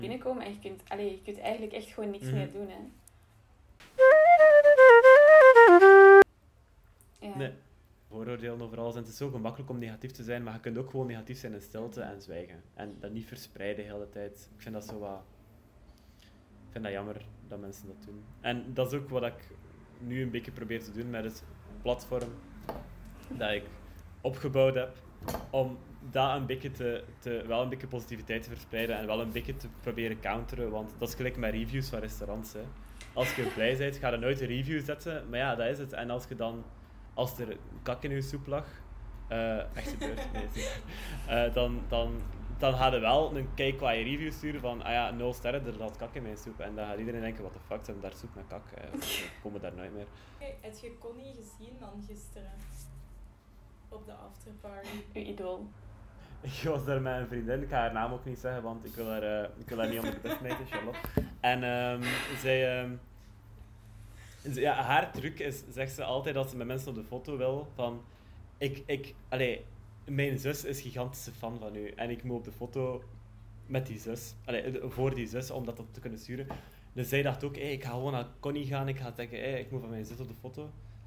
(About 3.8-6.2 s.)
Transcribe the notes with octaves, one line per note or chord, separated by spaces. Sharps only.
C5
D#5
F5
D#5
D5
D5
C5
A#4
C5
D5
D#5
C5
A#4
F4
G4